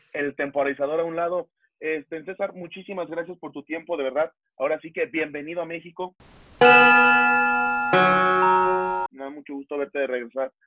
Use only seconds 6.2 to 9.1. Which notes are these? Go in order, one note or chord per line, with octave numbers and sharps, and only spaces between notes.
B3 G#5 F6 E7
F#3
A#5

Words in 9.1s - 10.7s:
Me da mucho gusto verte de regresar